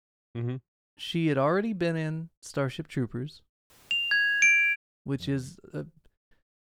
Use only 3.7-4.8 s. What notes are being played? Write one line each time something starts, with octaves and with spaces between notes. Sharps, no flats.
F7
G#6
D7